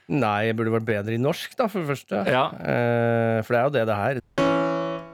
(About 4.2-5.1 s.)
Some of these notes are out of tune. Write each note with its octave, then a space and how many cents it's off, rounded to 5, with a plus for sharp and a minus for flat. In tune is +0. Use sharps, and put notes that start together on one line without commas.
E3 +15 C#4 +0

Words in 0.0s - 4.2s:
Nei, jeg burde vært bedre i norsk, da, for det første. Ja. Eh, for det er jo det det her.